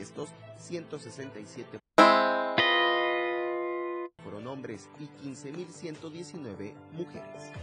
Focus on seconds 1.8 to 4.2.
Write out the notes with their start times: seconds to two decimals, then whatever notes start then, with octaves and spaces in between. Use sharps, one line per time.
1.98 G#3 C4 E4
2.58 F4 B4 D#5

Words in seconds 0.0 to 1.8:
estos, 167